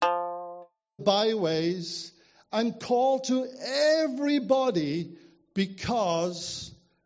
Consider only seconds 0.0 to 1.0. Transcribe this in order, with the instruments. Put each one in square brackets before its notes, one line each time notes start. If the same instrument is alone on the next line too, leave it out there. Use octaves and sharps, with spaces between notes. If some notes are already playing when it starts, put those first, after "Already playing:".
[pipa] F3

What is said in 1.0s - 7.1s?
byways and call to everybody because